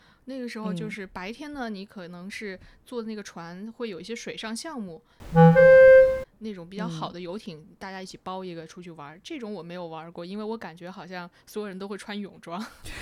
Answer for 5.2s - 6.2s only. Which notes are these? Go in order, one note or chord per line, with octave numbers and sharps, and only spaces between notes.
E3
C5